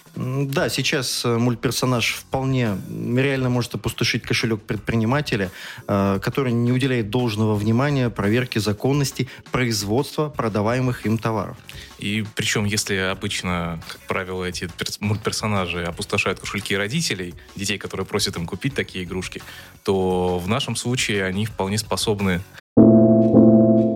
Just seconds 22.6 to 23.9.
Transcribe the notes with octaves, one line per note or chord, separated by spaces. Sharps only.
A#2 A3 C4 E4
A#2 A3 C4 E4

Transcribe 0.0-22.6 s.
Да, сейчас э, мультперсонаж вполне реально может опустошить кошелек предпринимателя, э, который не уделяет должного внимания проверке законности производства продаваемых им товаров. И причем, если обычно, как правило, эти мультперсонажи опустошают кошельки родителей, детей, детей, которые просят им купить такие игрушки, то в нашем случае они вполне способны